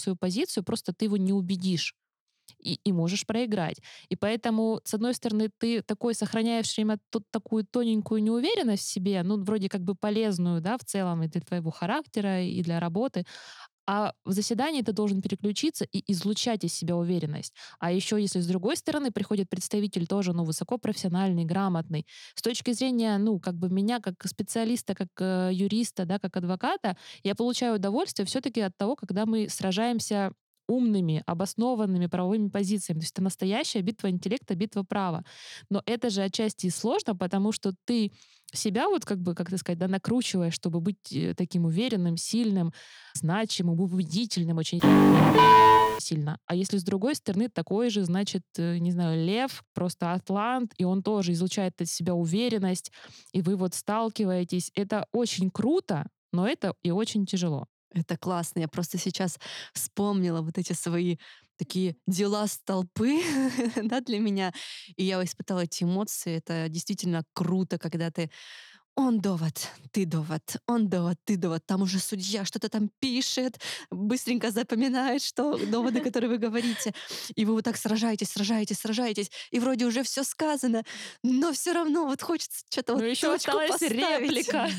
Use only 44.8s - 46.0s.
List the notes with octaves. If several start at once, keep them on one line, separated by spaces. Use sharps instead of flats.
G2 D3
A2 D#3
A4 B5